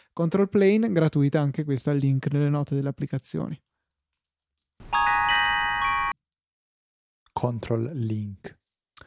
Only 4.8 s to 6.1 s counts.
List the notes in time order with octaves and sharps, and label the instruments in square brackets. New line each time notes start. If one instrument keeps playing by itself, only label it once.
[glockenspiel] G#5 A#5 C#6 D#6 G#6
G#5 F#6 A#6 B6 D#7
G6 A#6 B6 D#7 F#7
C#6 D7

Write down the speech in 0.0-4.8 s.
Control Plane gratuita anche questa, il link nelle note delle applicazioni.